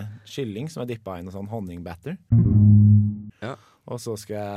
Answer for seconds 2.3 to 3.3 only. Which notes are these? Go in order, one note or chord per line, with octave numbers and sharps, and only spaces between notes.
A#2
F3
G2
G#2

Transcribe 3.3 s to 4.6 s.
Ja. Og så skal